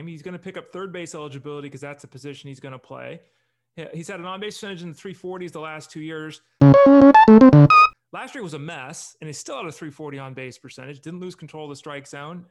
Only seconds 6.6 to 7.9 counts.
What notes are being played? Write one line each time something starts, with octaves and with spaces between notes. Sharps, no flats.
C#3
C#5
C#4
C#4
A5
A3
C4
D3
D#6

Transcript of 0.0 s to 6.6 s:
He's going to pick up third base eligibility because that's the position he's going to play. He's had an on base percentage in the 340s the last two years.